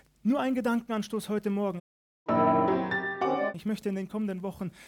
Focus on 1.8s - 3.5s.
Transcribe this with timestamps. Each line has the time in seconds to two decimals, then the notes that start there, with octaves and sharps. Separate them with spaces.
2.29 A#1 F#2 D#3 D4 E4 E6
2.68 F#3 C4
2.91 G4 A6
3.21 D#3 C4 C#4 F#4 F#5 D6
3.38 G#3 D5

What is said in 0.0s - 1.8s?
Nur ein Gedankenanstoß heute Morgen.